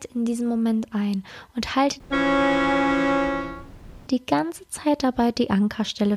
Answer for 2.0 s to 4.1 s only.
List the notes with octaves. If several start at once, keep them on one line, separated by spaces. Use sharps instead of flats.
E3 F3 C#4